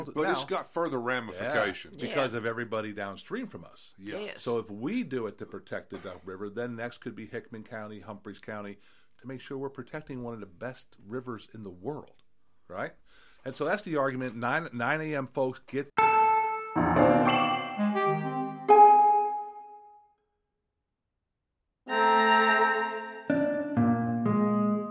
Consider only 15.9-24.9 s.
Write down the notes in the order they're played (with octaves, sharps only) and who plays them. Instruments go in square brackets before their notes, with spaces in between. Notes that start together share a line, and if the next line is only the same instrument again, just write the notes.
[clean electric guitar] A4
[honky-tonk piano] A#1 E2
B2 D#3 C4 D5 F5
G5 C#6 D6 C7 E7 F#7
[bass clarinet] G#3
G4
D#3
C4
[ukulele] G#4 G#5
[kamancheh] A3 A#5 [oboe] C4
[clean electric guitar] D4
A#2
G#3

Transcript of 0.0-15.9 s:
also, But now, it's got further ramifications. Yeah, because of everybody downstream from us. Yeah. Yes. So if we do it to protect the Duck River, then next could be Hickman County, Humphreys County, to make sure we're protecting one of the best rivers in the world. right? And so that's the argument. Nine nine a.m. folks get